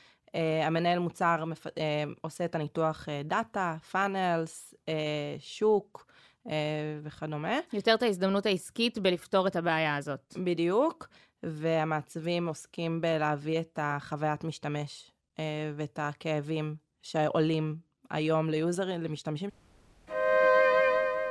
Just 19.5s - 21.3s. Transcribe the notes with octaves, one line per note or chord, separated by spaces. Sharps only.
C5 D#5